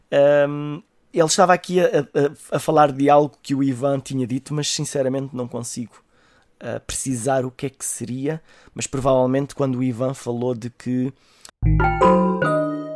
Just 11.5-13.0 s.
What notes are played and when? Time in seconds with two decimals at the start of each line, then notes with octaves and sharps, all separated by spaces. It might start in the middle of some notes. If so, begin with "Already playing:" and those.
11.63 A1 D#3
11.80 F4 G5 A5 F6
12.01 F#3 E4 F#4 A4 C5 B5
12.42 D#3 D4 C5 D#5 D#6